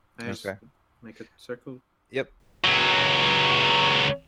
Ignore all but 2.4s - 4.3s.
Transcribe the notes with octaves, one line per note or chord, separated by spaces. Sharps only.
C#2 F#3